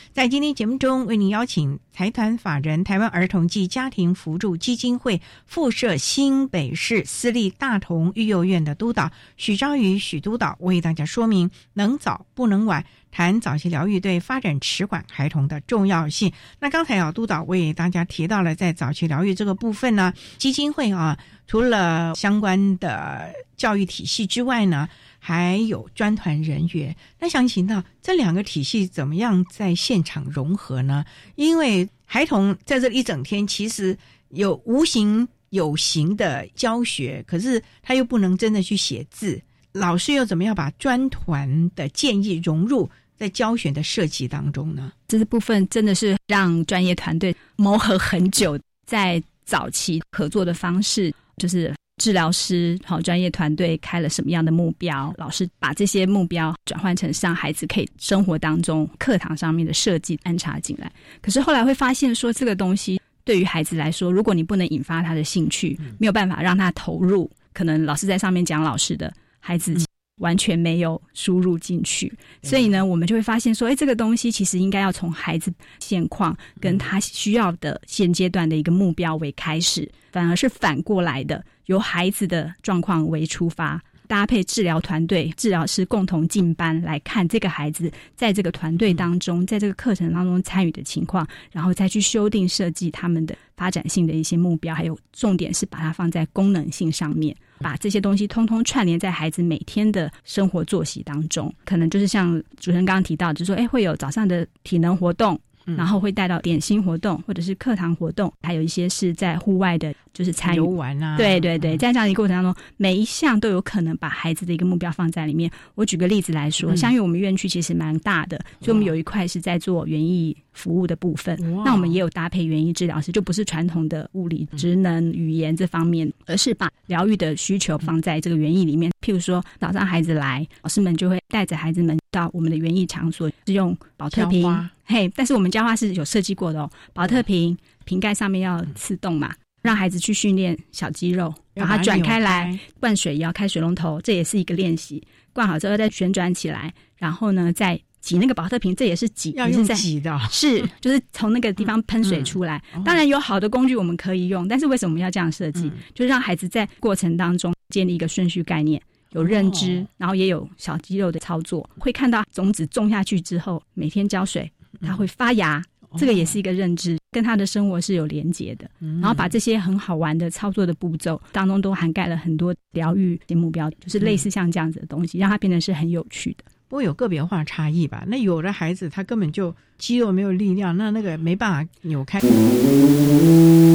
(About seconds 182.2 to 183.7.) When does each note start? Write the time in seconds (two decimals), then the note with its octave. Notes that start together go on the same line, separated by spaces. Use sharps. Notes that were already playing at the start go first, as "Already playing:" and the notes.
182.23 B2
182.30 A2
182.47 B2
182.63 C#3
182.80 D3
182.93 D3
183.05 D3
183.18 E3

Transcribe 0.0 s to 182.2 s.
在今天节目中，为您邀请财团法人台湾儿童及家庭扶助基金会附设新北市私立大同育幼院的督导许昭宇许督导，为大家说明能早不能晚。谈早期疗愈对发展迟缓孩童的重要性。那刚才啊，督导为大家提到了在早期疗愈这个部分呢，基金会啊，除了相关的教育体系之外呢，还有专团人员。那想请到这两个体系怎么样在现场融合呢？因为孩童在这一整天其实有无形有形的教学，可是他又不能真的去写字，老师又怎么样把专团的建议融入？在教学的设计当中呢，这部分真的是让专业团队磨合很久。在早期合作的方式，就是治疗师好专业团队开了什么样的目标，老师把这些目标转换成让孩子可以生活当中课堂上面的设计安插进来。可是后来会发现说，这个东西对于孩子来说，如果你不能引发他的兴趣，没有办法让他投入，可能老师在上面讲老师的孩子。完全没有输入进去，所以呢，我们就会发现说，哎，这个东西其实应该要从孩子现况跟他需要的现阶段的一个目标为开始，反而是反过来的，由孩子的状况为出发。搭配治疗团队、治疗师共同进班来看这个孩子在这个团队当中，在这个课程当中参与的情况，然后再去修订设计他们的发展性的一些目标，还有重点是把它放在功能性上面，把这些东西通通串联在孩子每天的生活作息当中。可能就是像主持人刚刚提到，就是说，哎，会有早上的体能活动。然后会带到点心活动，或者是课堂活动，还有一些是在户外的，就是参与游玩啊。对对对，在这样一个过程当中，每一项都有可能把孩子的一个目标放在里面。我举个例子来说，像因为我们院区其实蛮大的，所以我们有一块是在做园艺服务的部分。那我们也有搭配园艺治疗师，就不是传统的物理、职能、语言这方面，而是把疗愈的需求放在这个园艺里面。譬如说，早上孩子来，老师们就会带着孩子们到我们的园艺场所，是用保特瓶。嘿，但是我们浇花是有设计过的哦，保特瓶瓶盖上面要刺洞嘛，让孩子去训练小肌肉，把它转开来，灌水也要开水龙头，这也是一个练习。灌好之后再旋转起来，然后呢再挤那个保特瓶，这也是挤，要用挤的，是就是从那个地方喷水出来。当然有好的工具我们可以用，但是为什么要这样设计？就是让孩子在过程当中建立一个顺序概念，有认知，然后也有小肌肉的操作，会看到种子种下去之后，每天浇水，它会发芽。这个也是一个认知，跟他的生活是有连接的。然后把这些很好玩的操作的步骤当中，都涵盖了很多疗愈的目标，就是类似像这样子的东西，让它变得是很有趣的。不过有个别化差异吧。那有的孩子他根本就肌肉没有力量，那那个没办法扭开。